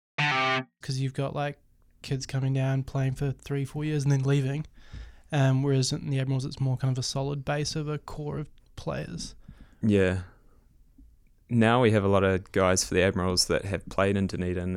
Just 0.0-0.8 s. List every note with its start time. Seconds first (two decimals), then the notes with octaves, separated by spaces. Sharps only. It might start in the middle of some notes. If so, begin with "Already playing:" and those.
0.19 D3
0.32 C3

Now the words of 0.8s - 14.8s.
Because you've got like kids coming down playing for three, four years and then leaving, um, whereas in the Admirals it's more kind of a solid base of a core of players. Yeah. Now we have a lot of guys for the Admirals that have played in Dunedin